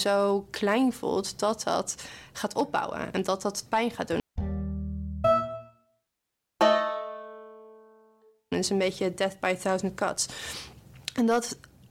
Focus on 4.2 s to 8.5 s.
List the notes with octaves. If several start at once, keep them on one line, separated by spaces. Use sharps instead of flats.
D#2 G3
A#2 E5
A3 A4 D#5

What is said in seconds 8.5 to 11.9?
Het is een beetje death by a thousand cuts. En dat